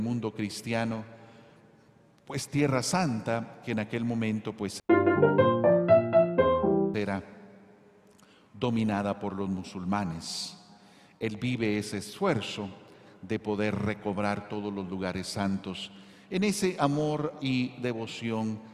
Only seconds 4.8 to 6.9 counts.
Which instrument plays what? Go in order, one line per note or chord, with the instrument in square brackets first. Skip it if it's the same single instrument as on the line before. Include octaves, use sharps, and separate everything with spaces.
[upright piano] G2 F4
F4
D3 G3
A#4
A#2 C5
F3 D5
A#2 E5
F3 E5
E2 C5
E3 G3